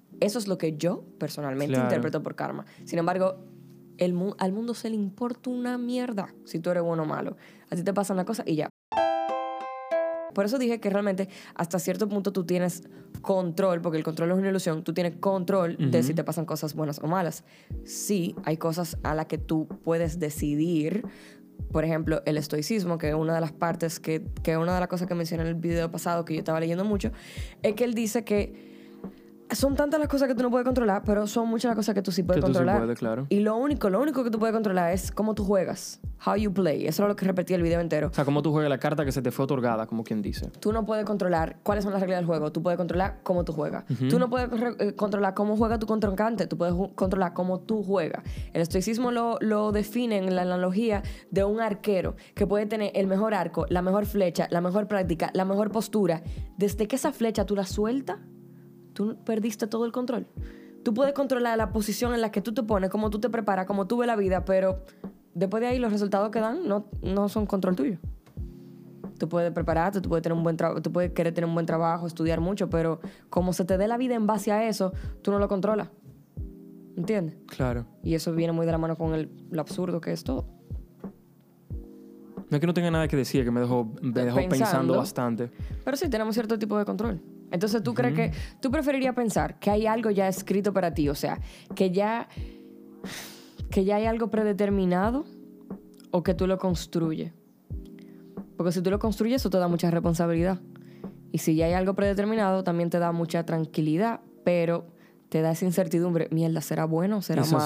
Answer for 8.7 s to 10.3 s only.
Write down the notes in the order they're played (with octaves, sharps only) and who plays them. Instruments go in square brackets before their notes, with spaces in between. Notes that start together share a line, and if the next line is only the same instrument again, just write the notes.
[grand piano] A5
[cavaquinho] E4 [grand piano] G5
[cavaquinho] C5
C5
E4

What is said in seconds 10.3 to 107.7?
Por eso dije que realmente hasta cierto punto tú tienes control, porque el control es una ilusión, tú tienes control de si te pasan cosas buenas o malas. Sí, hay cosas a las que tú puedes decidir. Por ejemplo, el estoicismo, que es una de las partes que, que una de las cosas que mencioné en el video pasado, que yo estaba leyendo mucho, es que él dice que son tantas las cosas que tú no puedes controlar, pero son muchas las cosas que tú sí puedes Que tú sí controlar. puedes, claro. Y lo único, lo único que tú puedes controlar es cómo tú juegas, how you play. Eso es lo que repetí el video entero. O sea, cómo tú juegas la carta que se te fue otorgada, como quien dice. Tú no puedes controlar cuáles son las reglas del juego. Tú puedes controlar cómo tú juegas. Tú no puedes eh, controlar cómo juega tu contrincante. Tú puedes controlar cómo tú juegas. El estoicismo lo, lo define en la analogía de un arquero que puede tener el mejor arco, la mejor flecha, la mejor práctica, la mejor postura. Desde que esa flecha tú la sueltas, tú perdiste todo el control. Tú puedes controlar la posición en la que tú te pones, cómo tú te preparas, cómo tú ves la vida, pero después de ahí los resultados que dan no, no son control tuyo. Tú puedes prepararte, tú puedes tener un buen trabajo, tú puedes querer tener un buen trabajo, estudiar mucho, pero como se te dé la vida en base a eso, tú no lo controlas. ¿Entiendes? Claro. Y eso viene muy de la mano con el, lo absurdo que es todo. No es que no tenga nada que decir, que me dejó, me dejó pensando, Pensando. bastante. Pero sí, tenemos cierto tipo de control. Entonces, ¿tú crees que tú preferirías pensar que hay algo ya escrito para ti? O sea, que ya, que ya hay algo predeterminado o que tú lo construyes. Porque si tú lo construyes, eso te da mucha responsabilidad. Y si ya hay algo predeterminado, también te da mucha tranquilidad, pero te da esa incertidumbre. Mierda, ¿será bueno o será Eso malo?